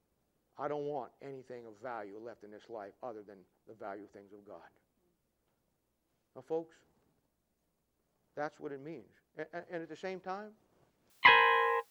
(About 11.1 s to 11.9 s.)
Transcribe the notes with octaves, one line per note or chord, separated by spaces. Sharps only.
A#4 C5 G#5 A5 B5 C6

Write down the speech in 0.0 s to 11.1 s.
I don't want anything of value left in this life other than the value of things of God. Now, folks, that's what it means. And, and, at the same time,